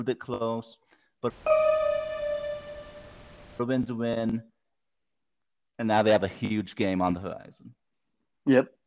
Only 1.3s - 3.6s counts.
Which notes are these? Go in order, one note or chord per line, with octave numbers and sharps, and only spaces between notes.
D#5
D5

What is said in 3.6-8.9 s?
a win's a win. And now they have a huge game on the horizon. Yep,